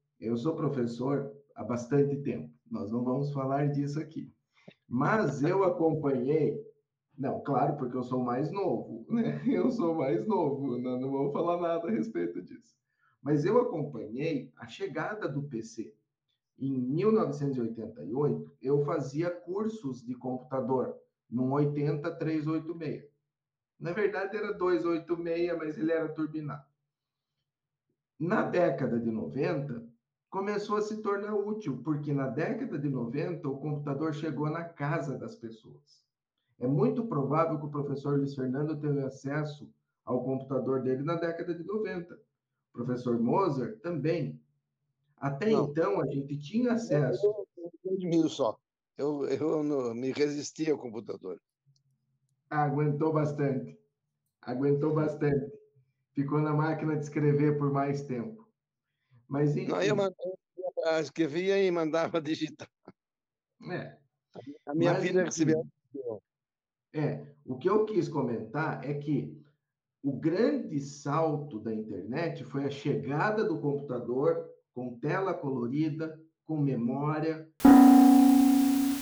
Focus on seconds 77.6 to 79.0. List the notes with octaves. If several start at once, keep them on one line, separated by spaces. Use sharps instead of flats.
B3 C#4